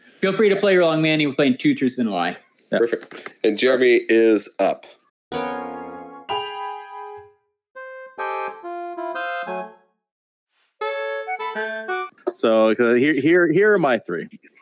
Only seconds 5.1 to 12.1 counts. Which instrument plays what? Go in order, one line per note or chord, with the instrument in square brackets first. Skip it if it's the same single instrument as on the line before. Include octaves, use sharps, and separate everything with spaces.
[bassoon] F2 [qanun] B3 C#5 G5 [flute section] C#4 F4 C#6 [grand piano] A#4
[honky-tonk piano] G#4 G5 B5 F7
[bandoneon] C5
G4 A4 C5 D#5 G5 G#5
F4
E4 F4
C5 F5 D#6 E6 G6
F#3 A3 G#5
[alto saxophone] A4 [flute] C#5
[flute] F#5
[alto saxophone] A4 [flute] B5
[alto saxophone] A3 [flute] G6
[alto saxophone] F#4 [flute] D6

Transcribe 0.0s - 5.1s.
feel free to play along, Manny. We're playing two truths and a lie. Yeah. Perfect. And Jeremy is up.